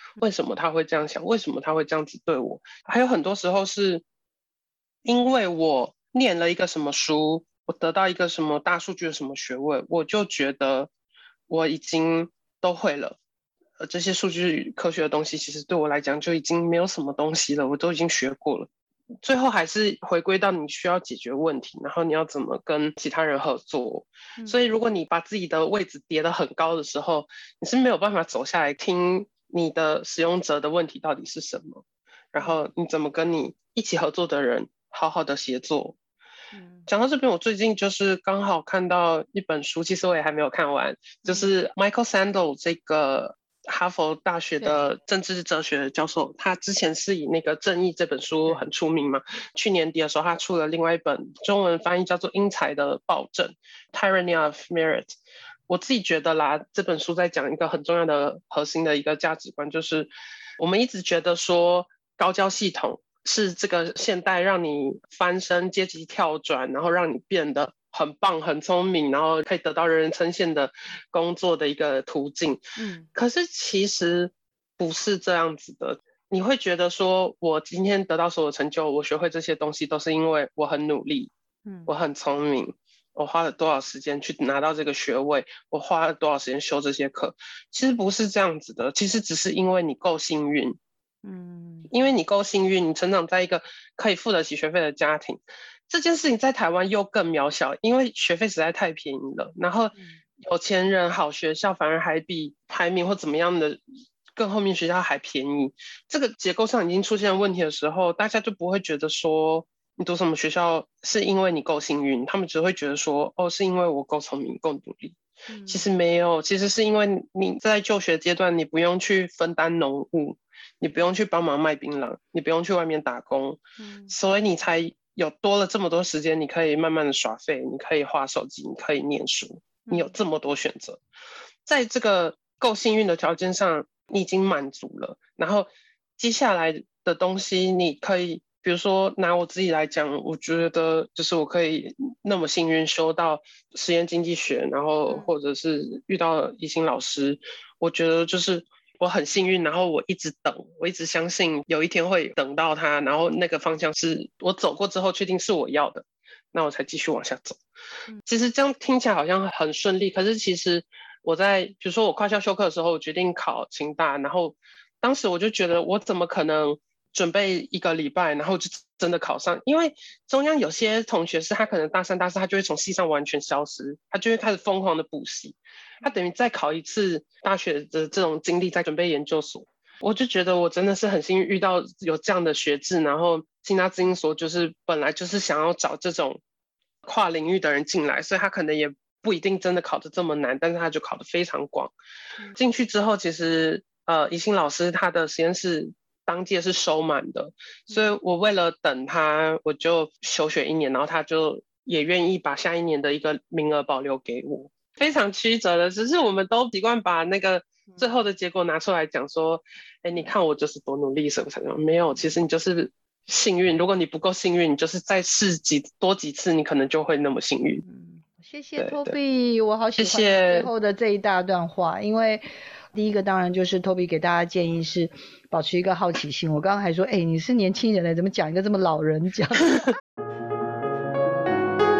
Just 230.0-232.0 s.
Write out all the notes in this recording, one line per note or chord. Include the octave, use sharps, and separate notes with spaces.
A#2 G#4
A#2
G#4
A#2
C#3 G#4
C#3
C#5
E3
G#2 F#4
E3
G#4